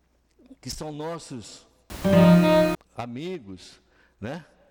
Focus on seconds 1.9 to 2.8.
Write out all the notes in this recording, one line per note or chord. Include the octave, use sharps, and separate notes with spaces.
G3
F3 D#4
D#4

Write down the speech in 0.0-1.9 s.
que são nossos